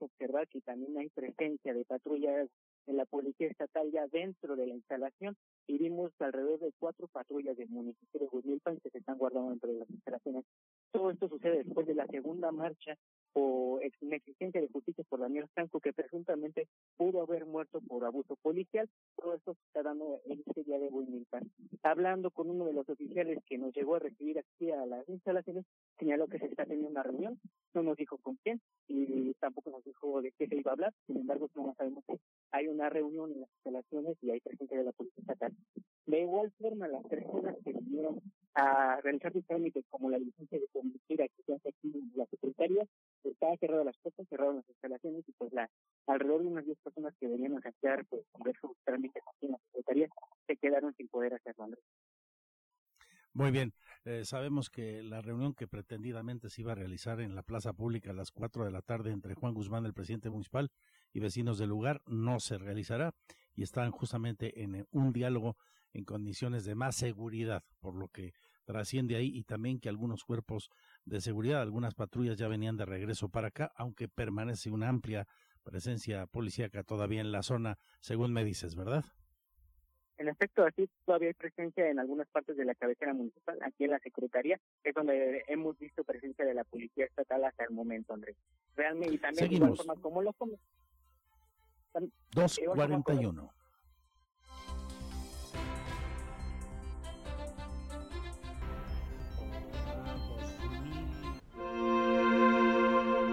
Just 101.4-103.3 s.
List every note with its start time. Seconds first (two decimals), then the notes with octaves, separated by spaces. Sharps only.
101.56 A#3 F4 C5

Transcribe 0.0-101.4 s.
observar que también hay presencia de patrullas de la Policía Estatal ya dentro de la instalación y vimos alrededor de cuatro patrullas del municipio de Huimilpan que se están guardando dentro de las instalaciones. Todo esto sucede después de la segunda marcha ex- inexistencia de justicia por Daniel Franco, que presuntamente pudo haber muerto por abuso policial. Todo esto se está dando en este día de Huimilpan. Hablando con uno de los oficiales que nos llegó a recibir aquí a las instalaciones, señaló que se está teniendo una reunión, no nos dijo con quién y tampoco nos dijo de qué se iba a hablar, sin embargo, no sabemos que hay una reunión en las instalaciones y hay presencia de la Policía Estatal. De igual forma, las personas que vinieron a realizar sus trámites como la licencia de conducir que hace aquí la Secretaría, estaba cerrada las puertas, cerraron las instalaciones y pues la alrededor de unas 10 personas que venían a saquear pues ver sus trámites aquí en la Secretaría se quedaron sin poder hacerlo. Andrés. Muy bien, eh, sabemos que la reunión que pretendidamente se iba a realizar en la plaza pública a las 4 de la tarde entre Juan Guzmán, el presidente municipal, y vecinos del lugar no se realizará y están justamente en eh, un diálogo en condiciones de más seguridad, por lo que trasciende ahí y también que algunos cuerpos de seguridad, algunas patrullas ya venían de regreso para acá, aunque permanece una amplia presencia policíaca todavía en la zona, según me dices, ¿verdad? En efecto, así todavía hay presencia en algunas partes de la cabecera municipal, aquí en la Secretaría, es donde hemos visto presencia de la Policía Estatal hasta el momento, Andrés. Realmente, y también de igual Seguimos. forma, como lo como. 241.